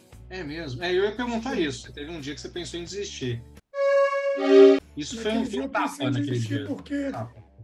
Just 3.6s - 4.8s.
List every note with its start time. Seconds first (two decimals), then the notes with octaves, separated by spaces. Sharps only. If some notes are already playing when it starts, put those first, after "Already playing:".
3.72 C#5
4.34 C#4 G4 D#5